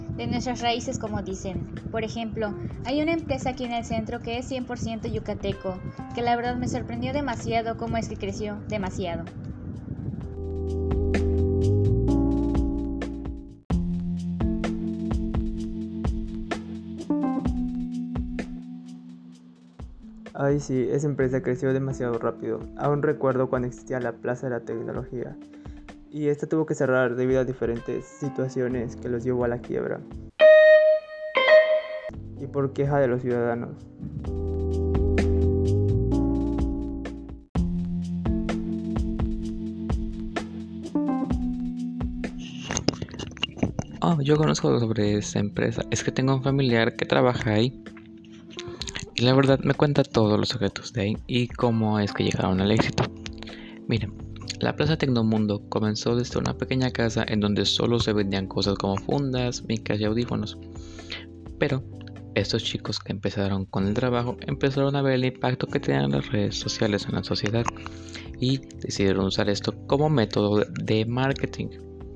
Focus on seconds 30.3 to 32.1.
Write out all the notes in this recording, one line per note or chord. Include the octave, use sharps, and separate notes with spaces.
D#5
C5
D#5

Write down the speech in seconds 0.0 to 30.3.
de nuestras raíces como dicen. Por ejemplo, hay una empresa aquí en el centro que es 100% yucateco, que la verdad me sorprendió demasiado cómo es que creció, demasiado. Ay, sí, esa empresa creció demasiado rápido. Aún recuerdo cuando existía la Plaza de la Tecnología. Y esta tuvo que cerrar debido a diferentes situaciones que los llevó a la quiebra.